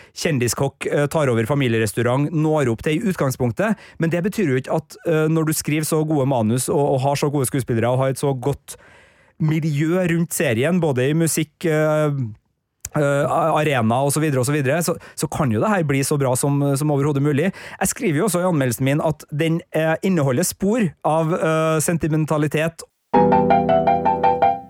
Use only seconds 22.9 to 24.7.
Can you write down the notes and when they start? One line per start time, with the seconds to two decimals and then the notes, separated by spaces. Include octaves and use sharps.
23.13 E2 B2 G3 B3 G#5 A#5
23.32 G5 A5
23.50 F5 G5
23.69 E5 F#5
23.87 F5 G5
24.05 G5 A5
24.23 G5 A5
24.42 F5 G5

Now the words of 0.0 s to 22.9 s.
kjendiskokk eh, tar over familierestaurant når opp til i utgangspunktet, men det betyr jo ikke at eh, når du skriver så gode manus og, har så gode skuespillere og har et så godt miljø rundt serien, både i musikk eh, Uh, arena osv., så, videre, og så, videre, så kan jo det her bli så bra som, som overhodet mulig. Jeg skriver jo også i anmeldelsen min at den uh, inneholder spor av uh, sentimentalitet